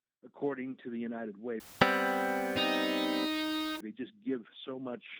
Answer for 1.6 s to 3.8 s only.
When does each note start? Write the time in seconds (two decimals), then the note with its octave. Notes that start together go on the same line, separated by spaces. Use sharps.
1.82 G3 B3 C4
2.57 D#4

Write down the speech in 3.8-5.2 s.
They just give so much